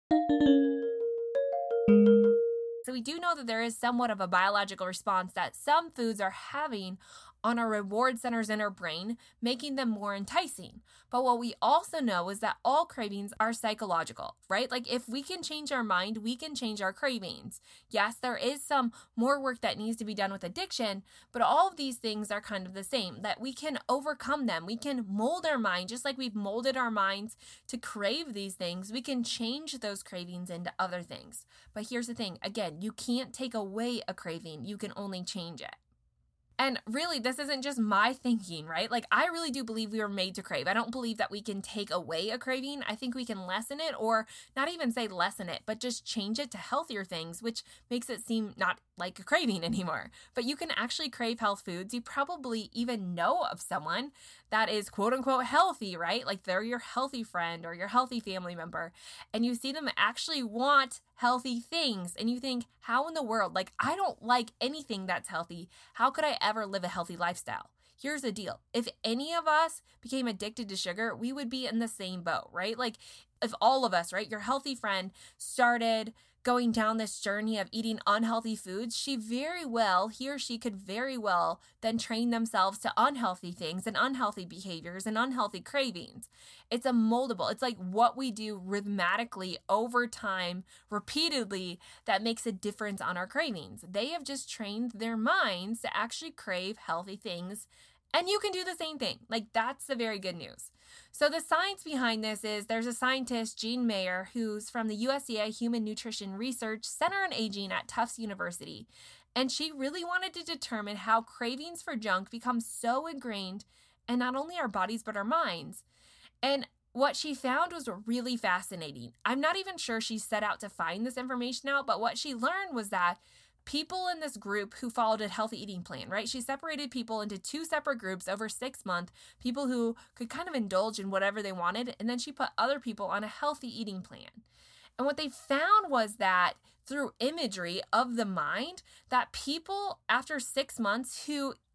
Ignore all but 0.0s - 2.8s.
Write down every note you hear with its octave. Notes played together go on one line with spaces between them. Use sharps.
D#4 F5
D4 A#4
D4
C#4 A#4
A#4
A#4
A#4
A#4
C#5
F5
A#4
G#3 A#4
A#4
A#4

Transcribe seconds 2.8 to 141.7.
So we do know that there is somewhat of a biological response that some foods are having on our reward centers in our brain, making them more enticing. But what we also know is that all cravings are psychological, right? Like if we can change our mind, we can change our cravings. Yes, there is some more work that needs to be done with addiction, but all of these things are kind of the same that we can overcome them. We can mold our mind just like we've molded our minds to crave these things. We can change those cravings into other things. But here's the thing again, you can't take away a craving, you can only change it. And really, this isn't just my thinking, right? Like, I really do believe we were made to crave. I don't believe that we can take away a craving. I think we can lessen it, or not even say lessen it, but just change it to healthier things, which makes it seem not like a craving anymore. But you can actually crave health foods. You probably even know of someone that is quote unquote healthy, right? Like they're your healthy friend or your healthy family member, and you see them actually want healthy things. And you think, how in the world? Like, I don't like anything that's healthy. How could I ever live a healthy lifestyle? Here's the deal if any of us became addicted to sugar, we would be in the same boat, right? Like, if all of us, right, your healthy friend started going down this journey of eating unhealthy foods, she very well, he or she could very well then train themselves to unhealthy things and unhealthy behaviors and unhealthy cravings. It's a moldable, it's like what we do rhythmically over time, repeatedly, that makes a difference on our cravings. They have just trained their minds to actually crave healthy things and you can do the same thing. Like, that's the very good news. So, the science behind this is there's a scientist, Jean Mayer, who's from the USDA Human Nutrition Research Center on Aging at Tufts University. And she really wanted to determine how cravings for junk become so ingrained in not only our bodies, but our minds. And what she found was really fascinating. I'm not even sure she set out to find this information out, but what she learned was that people in this group who followed a healthy eating plan, right? She separated people into two separate groups over six months, people who could kind of indulge in whatever they wanted, and then she put other people on a healthy eating plan. And what they found was that through imagery of the mind, that people after six months who